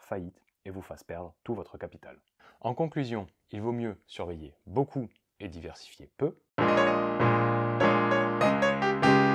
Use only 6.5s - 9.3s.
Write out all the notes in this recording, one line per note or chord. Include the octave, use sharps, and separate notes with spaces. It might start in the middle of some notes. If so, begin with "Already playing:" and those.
A#1 A#2 G#3
D#5
C#5
D#5
A#1 A#2 G#3
A#1 A#2 G#3 C#5
C#5
C#2 C#3 G#3 D#5
C#5
G4
C#2 C#3 G#3 G4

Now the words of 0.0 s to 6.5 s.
faillite et vous fasse perdre tout votre capital. En conclusion, il vaut mieux surveiller beaucoup et diversifier peu